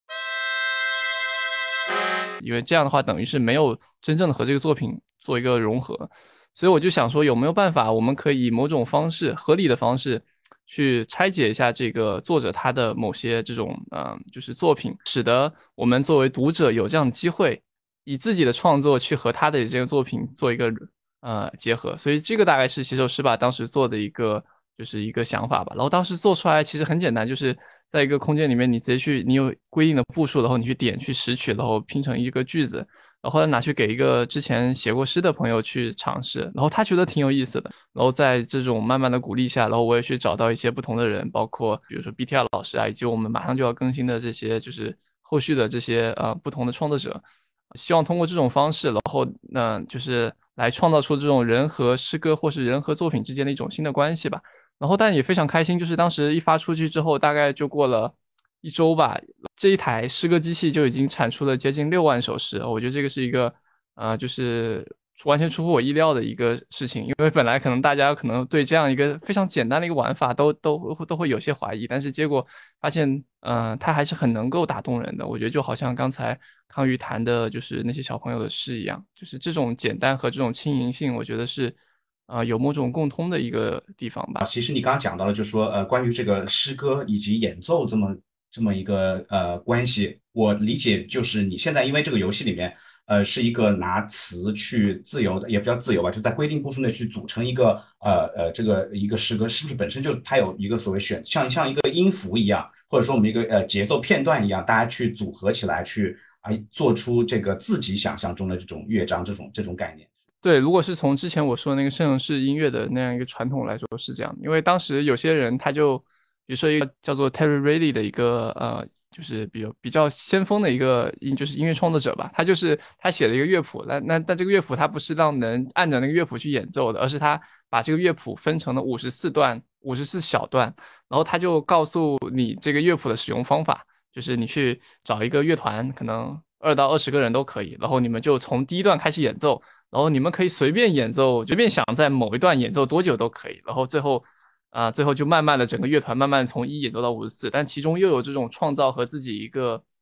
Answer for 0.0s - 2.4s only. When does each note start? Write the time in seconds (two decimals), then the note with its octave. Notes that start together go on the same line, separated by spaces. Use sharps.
0.11 C5 E5
1.88 F#3 G#3 C4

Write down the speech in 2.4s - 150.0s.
因为这样的话，等于是没有真正的和这个作品做一个融合。所以我就想说，有没有办法，我们可以某种方式、合理的方式，去拆解一下这个作者他的某些这种，嗯，就是作品，使得我们作为读者有这样的机会，以自己的创作去和他的这个作品做一个呃结合。所以这个大概是写首诗吧当时做的一个就是一个想法吧。然后当时做出来其实很简单，就是在一个空间里面，你直接去，你有规定的步数，然后你去点去拾取，然后拼成一个句子。然后拿去给一个之前写过诗的朋友去尝试，然后他觉得挺有意思的。然后在这种慢慢的鼓励下，然后我也去找到一些不同的人，包括比如说 BTR 老师啊，以及我们马上就要更新的这些就是后续的这些呃不同的创作者，希望通过这种方式，然后那就是来创造出这种人和诗歌或是人和作品之间的一种新的关系吧。然后但也非常开心，就是当时一发出去之后，大概就过了。一周吧，这一台诗歌机器就已经产出了接近六万首诗。我觉得这个是一个，呃，就是完全出乎我意料的一个事情。因为本来可能大家可能对这样一个非常简单的一个玩法都 都都会有些怀疑，但是结果发现，嗯，它还是很能够打动人的。我觉得就好像刚才康瑜谈的，就是那些小朋友的诗一样，就是这种简单和这种轻盈性，我觉得是，呃，有某种共通的一个地方吧。其实你刚刚讲到了，就是说，呃，关于这个诗歌以及演奏这么。这么一个呃关系，我理解就是你现在因为这个游戏里面，呃，是一个拿词去自由的，也不叫自由吧，就在规定步数内去组成一个呃呃这个一个诗歌，是不是本身就它有一个所谓选像像一个音符一样，或者说我们一个呃节奏片段一样，大家去组合起来去啊做出这个自己想象中的这种乐章这种这种概念。对，如果是从之前我说的那个圣式音乐的那样一个传统来说是这样，因为当时有些人他就。比如说一个叫做 Terry Riley 的一个呃，就是比较比较先锋的一个音，就是音乐创作者吧。他就是他写了一个乐谱，那那但这个乐谱他不是让能按照那个乐谱去演奏的，而是他把这个乐谱分成了五十四段、五十四小段，然后他就告诉你这个乐谱的使用方法，就是你去找一个乐团，可能二到二十个人都可以，然后你们就从第一段开始演奏，然后你们可以随便演奏，随便想在某一段演奏多久都可以，然后最后。啊，最后就慢慢的整个乐团慢慢从一演奏到五十四，但其中又有这种创造和自己一个